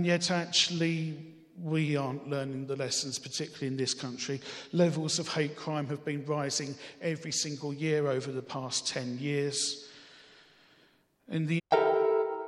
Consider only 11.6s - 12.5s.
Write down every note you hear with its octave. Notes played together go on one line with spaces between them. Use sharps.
E4 G4 A4 A#4 E5 G5